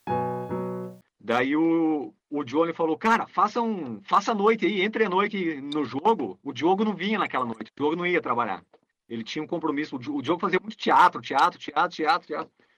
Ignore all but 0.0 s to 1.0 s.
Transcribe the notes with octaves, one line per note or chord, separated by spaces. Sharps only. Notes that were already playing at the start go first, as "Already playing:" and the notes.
B2 F#3 G#5
B2 F#3